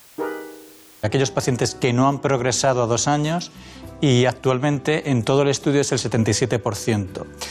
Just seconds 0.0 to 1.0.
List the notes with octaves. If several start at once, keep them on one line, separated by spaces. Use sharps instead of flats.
D#4 G4 G#4 A#4 B4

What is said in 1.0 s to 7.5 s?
aquellos pacientes que no han progresado a dos años y actualmente en todo el estudio es el 77%.